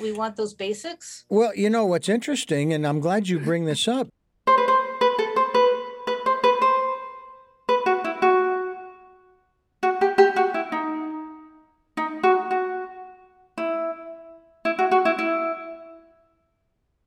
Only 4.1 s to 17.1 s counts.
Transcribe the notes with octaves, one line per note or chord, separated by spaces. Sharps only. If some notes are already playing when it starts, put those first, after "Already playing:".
C5
B4
C5
B4
A4
C5
B4
B4
C5
B4
C5
B4
F#4
E4
F#4
F#4
G4
G4
F#4
E4
D#4
D#4
F#4
F#4
E4
E4
F#4
F#4
E4
E4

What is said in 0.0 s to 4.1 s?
we want those basics? Well, you know what's interesting, and I'm glad you bring this up